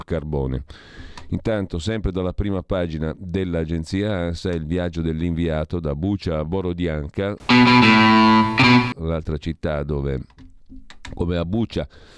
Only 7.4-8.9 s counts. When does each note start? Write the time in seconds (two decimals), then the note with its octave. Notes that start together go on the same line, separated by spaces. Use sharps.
7.50 B2
7.67 B2
7.83 A2
8.60 C3
8.64 B2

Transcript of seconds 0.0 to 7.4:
carbone. Intanto, sempre dalla prima pagina dell'agenzia ANSA, il viaggio dell'inviato da Bucia a Borodianca,